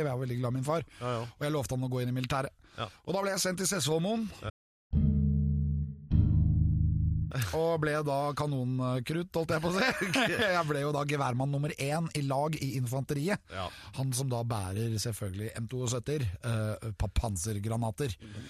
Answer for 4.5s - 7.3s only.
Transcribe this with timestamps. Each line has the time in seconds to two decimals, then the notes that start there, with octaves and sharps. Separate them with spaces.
4.93 D#2 D3 G#3
6.11 E1 D#2 G#2 D3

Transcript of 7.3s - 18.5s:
og ble da kanonkrutt, holdt jeg på å si. Jeg ble jo da geværmann nummer én i lag i infanteriet. Han som da bærer selvfølgelig M72-er, uh, pansergranater.